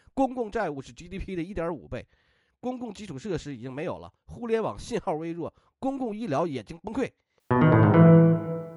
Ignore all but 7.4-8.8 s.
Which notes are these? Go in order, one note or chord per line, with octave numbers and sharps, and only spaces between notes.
B2
D#3
A2
G#2
E3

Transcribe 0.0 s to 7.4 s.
公共债务是 GDP 的一点五倍，公共基础设施已经没有了，互联网信号微弱，公共医疗已经崩溃，